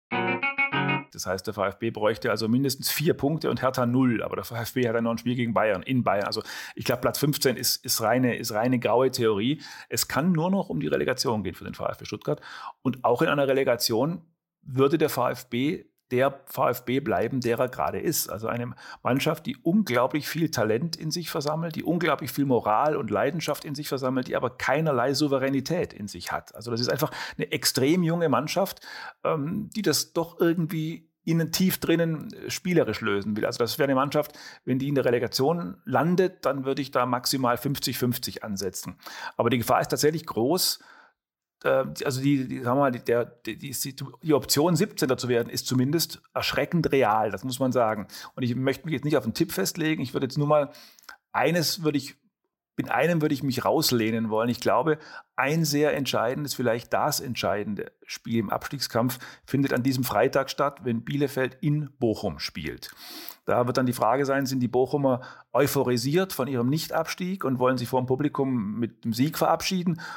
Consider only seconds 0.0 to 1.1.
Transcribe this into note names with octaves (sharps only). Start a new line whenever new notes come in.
A#2 F#3 B3
C4
C#4
C#4
C#3 F#3 D#4
D#4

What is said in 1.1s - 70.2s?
Das heißt, der VfB bräuchte also mindestens vier Punkte und Hertha null. Aber der VfB hat ja noch ein Spiel gegen Bayern, in Bayern. Also ich glaube, Platz 15 ist, ist, reine, ist reine graue Theorie. Es kann nur noch um die Relegation gehen für den VfB Stuttgart. Und auch in einer Relegation würde der VfB der VfB bleiben, der er gerade ist. Also eine Mannschaft, die unglaublich viel Talent in sich versammelt, die unglaublich viel Moral und Leidenschaft in sich versammelt, die aber keinerlei Souveränität in sich hat. Also das ist einfach eine extrem junge Mannschaft, ähm, die das doch irgendwie innen tief drinnen spielerisch lösen will. Also das wäre eine Mannschaft, wenn die in der Relegation landet, dann würde ich da maximal 50-50 ansetzen. Aber die Gefahr ist tatsächlich groß, äh, also die, die, sagen wir mal, der, die, die, die Option 17er zu werden, ist zumindest erschreckend real, das muss man sagen. Und ich möchte mich jetzt nicht auf einen Tipp festlegen. Ich würde jetzt nur mal, eines würde ich in einem würde ich mich rauslehnen wollen. Ich glaube, ein sehr entscheidendes, vielleicht das entscheidende Spiel im Abstiegskampf findet an diesem Freitag statt, wenn Bielefeld in Bochum spielt. Da wird dann die Frage sein, sind die Bochumer euphorisiert von ihrem Nichtabstieg und wollen sich vor dem Publikum mit dem Sieg verabschieden?